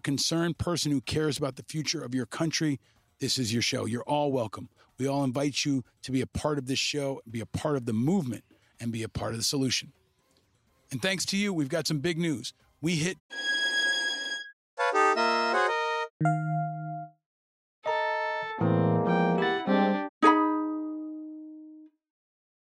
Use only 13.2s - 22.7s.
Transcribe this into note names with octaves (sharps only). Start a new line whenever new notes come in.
G#6
B4 C#5 F5 A5
D#4 G4 A4
A#3 F4 D#5 E5 E6
F#4 G#4 C5 C#5 F#5
A#4 D#5
D#3 F5
A4 D#5 A#5
E2 A2 E3 G#3 A#3 C4
F3 G5
E4 G4 F#5 A6
G3 G#3 C4 D4 G4
D#4 G#4 F5 B5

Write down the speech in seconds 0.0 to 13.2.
concerned person who cares about the future of your country, this is your show. You're all welcome. We all invite you to be a part of this show, be a part of the movement, and be a part of the solution. And thanks to you, we've got some big news. We hit